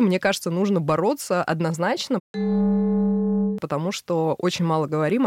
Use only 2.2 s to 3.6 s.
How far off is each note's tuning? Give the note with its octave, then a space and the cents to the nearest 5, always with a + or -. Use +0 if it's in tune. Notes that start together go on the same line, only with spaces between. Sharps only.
G3 +20 A4 -25